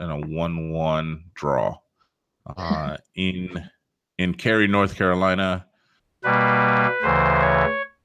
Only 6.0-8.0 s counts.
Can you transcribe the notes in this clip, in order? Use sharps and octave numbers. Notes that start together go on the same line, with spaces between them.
B2 G3 A#3 B4
D2 C#3 E3 C5
C#5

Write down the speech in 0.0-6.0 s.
in a one-one draw. Uh, in in Cary, North Carolina,